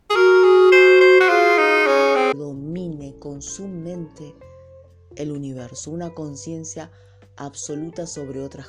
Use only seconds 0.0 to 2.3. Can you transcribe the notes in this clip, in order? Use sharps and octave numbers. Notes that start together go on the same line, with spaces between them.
G#4
F#4 A#4
G#4
C5
C5
F#4
F4 G#4
D#4
C#4
C4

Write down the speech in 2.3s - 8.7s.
domine con su mente el universo, una conciencia absoluta sobre otras